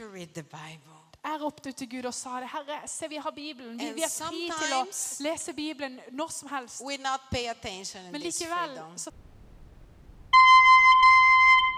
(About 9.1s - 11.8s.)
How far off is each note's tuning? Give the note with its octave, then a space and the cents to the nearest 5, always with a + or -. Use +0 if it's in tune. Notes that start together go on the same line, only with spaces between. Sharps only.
C6 -20
C6 -15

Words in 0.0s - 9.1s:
read the Bible. Jeg ropte til Gud og sa det. 'Herre, se, vi har Bibelen. Vi, vi er fri til å lese Bibelen når som helst.' Men likevel så